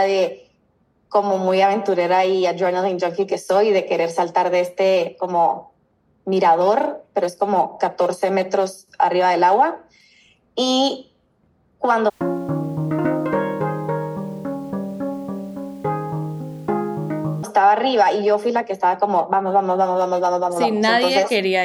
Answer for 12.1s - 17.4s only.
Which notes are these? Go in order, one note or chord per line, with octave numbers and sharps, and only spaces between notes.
F3 C#4 F4
D#3 C#4
D#3
D#4
F4
C4 D#4
C5
G3 A#4 C#5
D#3 G#4 C5
D#3 A#4 C#5
G3
C#4
G3
C#4
G3
C#4
D#3 G#4 C5
D#3
C4
G#3 F4 G#4
D#3
D#4
D#3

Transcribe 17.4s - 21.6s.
estaba arriba y yo fui la que estaba como, vamos, vamos, vamos, vamos, vamos, vamos. Sí, nadie quería